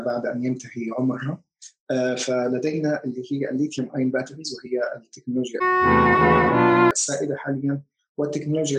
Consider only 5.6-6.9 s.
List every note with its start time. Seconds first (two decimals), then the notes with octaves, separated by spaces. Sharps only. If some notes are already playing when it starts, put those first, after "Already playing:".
Already playing: F#4
5.83 E2 C3 E3 A3
6.17 D#2 C#3 E3 A3
6.50 B2 F#3 B3 D4 F4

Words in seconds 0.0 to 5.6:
بعد أن ينتهي عمرها. فلدينا اللي هي ال lithium-ion batteries وهي التكنولوجيا